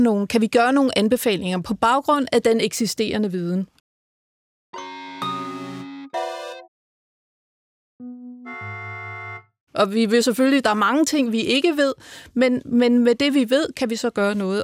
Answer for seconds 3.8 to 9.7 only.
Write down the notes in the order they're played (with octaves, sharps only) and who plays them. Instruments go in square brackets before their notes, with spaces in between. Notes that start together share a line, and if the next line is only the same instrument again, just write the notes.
[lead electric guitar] C#4 A#5 [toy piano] F#4 C#5 C#6
[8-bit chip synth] C3 F#3 [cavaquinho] D#6
[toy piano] F4 E5 F#5 [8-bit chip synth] B4 D5 [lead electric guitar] C5
[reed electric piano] B3
[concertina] F#4 A4 F5
[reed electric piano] G#2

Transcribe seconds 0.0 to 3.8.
nogen, kan vi gøre nogle anbefalinger på baggrund af den eksisterende viden?